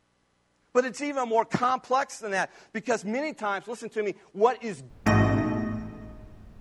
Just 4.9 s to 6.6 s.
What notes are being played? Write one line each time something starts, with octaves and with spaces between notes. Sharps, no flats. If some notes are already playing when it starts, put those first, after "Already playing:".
A1 G#2 B2 A3 D#5 A#6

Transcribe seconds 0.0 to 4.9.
But it's even more complex than that because many times, listen to me, what is